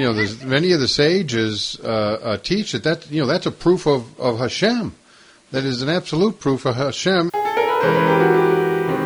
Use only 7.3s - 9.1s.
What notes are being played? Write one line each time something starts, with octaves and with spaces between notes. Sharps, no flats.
G#4
A4
A#4
B4
E3 G#3 C#4 C5
A#4
B4
G4
F#4
G4
D#3 G#3 C4